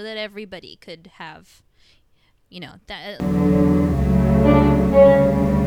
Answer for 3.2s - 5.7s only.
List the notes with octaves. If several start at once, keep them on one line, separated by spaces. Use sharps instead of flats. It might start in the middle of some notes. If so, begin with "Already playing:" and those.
Already playing: E2 D3 F#3
C#2 C#3 F#3 A3
D4
D2 C#3 G3 C#4